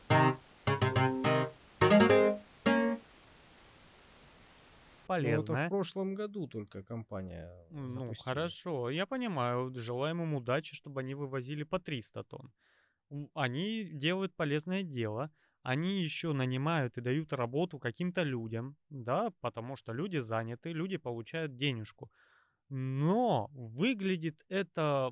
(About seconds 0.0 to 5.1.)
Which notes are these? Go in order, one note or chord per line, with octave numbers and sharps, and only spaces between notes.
C3 D#3
C#3
C3
C3
C3 D#3
D#3 F#3
F3 G#3
F#3 A#3
G#3 C4
A#3 C#4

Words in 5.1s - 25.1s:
полезное. в прошлом году только компания Ну, запустила. хорошо, я понимаю. Желаем им удачи, чтобы они вывозили по 300 тонн. Они делают полезное дело. Они еще нанимают и дают работу каким-то людям, да, потому что люди заняты, люди получают денежку. Но выглядит это